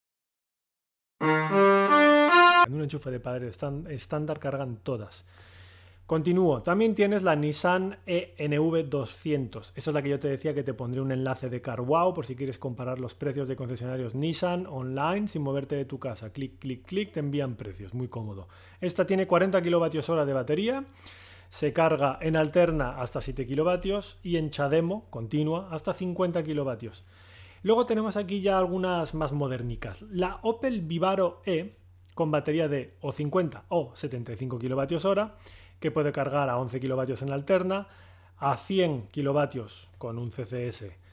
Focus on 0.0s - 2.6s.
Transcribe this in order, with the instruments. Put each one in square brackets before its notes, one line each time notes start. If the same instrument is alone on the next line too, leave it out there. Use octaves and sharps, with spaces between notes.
[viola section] D#3
G3
D4
F4